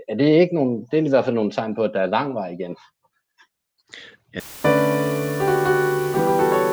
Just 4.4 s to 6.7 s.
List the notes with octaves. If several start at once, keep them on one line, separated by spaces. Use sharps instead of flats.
D3 A3 C#4 B4 D5
G4
F#4
F#4
E3 G3 B3 G4
G4
F#4 A4
A4 C#5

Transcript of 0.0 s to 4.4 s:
er det ikke nogen, det er i hvert fald nogle tegn på, at der er lang vej igen? Ja,